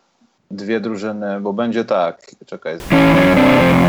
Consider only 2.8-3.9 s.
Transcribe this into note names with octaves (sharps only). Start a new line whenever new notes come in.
E3 C#4
F#2 C#4
C3 C4 D4
F2 C4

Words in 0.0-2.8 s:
dwie drużyny, bo będzie tak, czekaj,